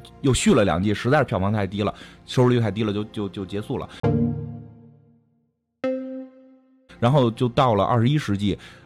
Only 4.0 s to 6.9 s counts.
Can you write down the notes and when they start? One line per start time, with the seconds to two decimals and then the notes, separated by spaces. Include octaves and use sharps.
4.03 E2 A2 D3 A#3
5.84 C4